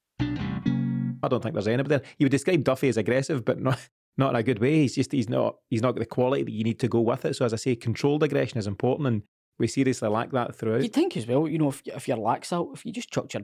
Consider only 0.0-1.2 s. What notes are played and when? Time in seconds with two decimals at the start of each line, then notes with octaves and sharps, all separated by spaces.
0.19 B1 B2 D4
0.39 A1 E2 C3 G3
0.66 C3 F#3 A#3 C#4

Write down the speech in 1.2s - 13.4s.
I don't think there's anybody there. You would describe Duffy as aggressive, but not not in a good way. He's just he's not he's not got the quality that you need to go with it. So as I say, controlled aggression is important and we seriously lack that throughout. You'd think as well, you know, if, if you're Laxalt, if you just chucked your